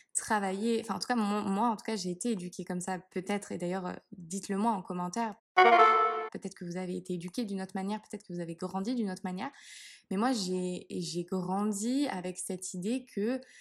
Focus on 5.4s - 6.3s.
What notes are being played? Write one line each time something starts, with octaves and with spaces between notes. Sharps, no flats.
F#4
A#3
F4
A4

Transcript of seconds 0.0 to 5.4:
travailler. Enfin, en tout cas, moi, en tout cas, j'ai été éduquée comme ça, peut-être. Et d'ailleurs, euh, dites-le moi en commentaire.